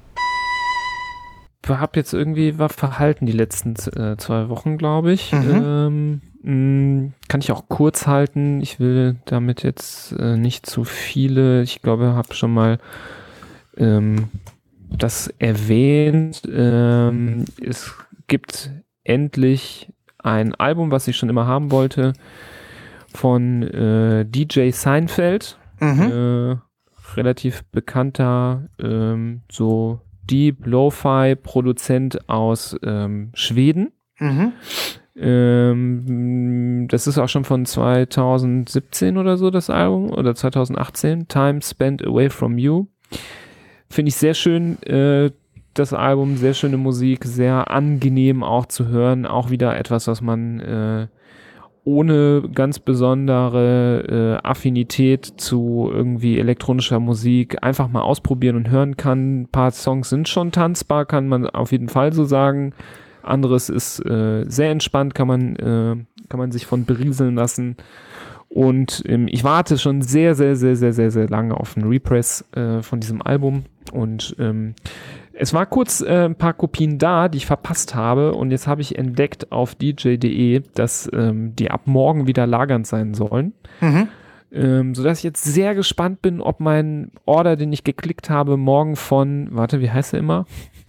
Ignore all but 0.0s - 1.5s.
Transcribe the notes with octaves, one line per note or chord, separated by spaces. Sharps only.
B5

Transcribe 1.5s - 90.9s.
habe jetzt irgendwie war verhalten die letzten äh, zwei Wochen, glaube ich. Ähm, mh, kann ich auch kurz halten. Ich will damit jetzt äh, nicht zu viele. Ich glaube, habe schon mal ähm, das erwähnt. Ähm, es gibt endlich ein Album, was ich schon immer haben wollte, von äh, DJ Seinfeld Mhm. Relativ bekannter ähm, so Deep Lo-Fi Produzent aus ähm, Schweden. Mhm. Ähm, das ist auch schon von 2017 oder so das Album oder 2018. Time Spent Away from You. Finde ich sehr schön. Äh, das Album, sehr schöne Musik, sehr angenehm auch zu hören. Auch wieder etwas, was man äh, ohne ganz besondere äh, Affinität zu irgendwie elektronischer Musik einfach mal ausprobieren und hören kann. Ein paar Songs sind schon tanzbar, kann man auf jeden Fall so sagen. Anderes ist äh, sehr entspannt, kann man, äh, kann man sich von berieseln lassen. Und ähm, ich warte schon sehr, sehr, sehr, sehr, sehr, sehr lange auf einen Repress äh, von diesem Album. Und ähm, es war kurz äh, ein paar Kopien da, die ich verpasst habe. Und jetzt habe ich entdeckt auf dj.de, dass ähm, die ab morgen wieder lagernd sein sollen. Mhm. Ähm, sodass ich jetzt sehr gespannt bin, ob mein Order, den ich geklickt habe, morgen von, warte, wie heißt er immer?